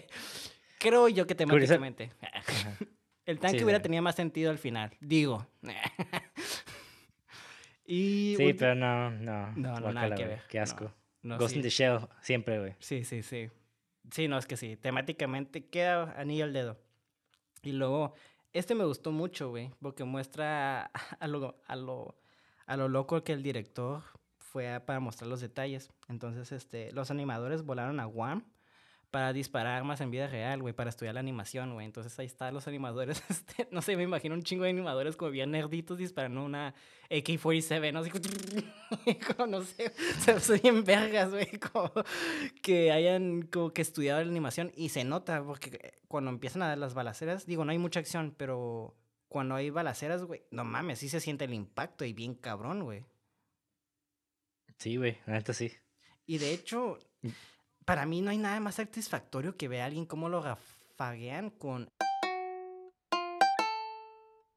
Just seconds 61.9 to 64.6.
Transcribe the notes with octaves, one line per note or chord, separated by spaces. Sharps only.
G5
F#4
F4
G5
A4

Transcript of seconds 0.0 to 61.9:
Creo yo que temáticamente. El tanque hubiera tenido más sentido al final. Digo. y, sí, pero no, no. No, no, nada que ver. Qué asco. Ghost in the Shell, siempre, güey. Sí, sí, sí. Sí, no, es que sí. Temáticamente queda anillo al dedo. Y luego, este me gustó mucho, güey, porque muestra a lo, a lo, a lo loco que el director fue para mostrar los detalles. Entonces, este, los animadores volaron a Guam para disparar armas en vida real, güey, para estudiar la animación, güey. Entonces ahí están los animadores, este, no sé, me imagino un chingo de animadores como bien nerditos disparando una AK-47, ¿no? Así como, no sé, se bien vergas, güey, como que hayan como que estudiado la animación y se nota, porque cuando empiezan a dar las balaceras, digo, no hay mucha acción, pero cuando hay balaceras, güey, no mames, sí se siente el impacto y bien cabrón, güey. Sí, güey, neta sí. Y de hecho, mm para mí no hay nada más satisfactorio que ver a alguien cómo lo gafaguean con,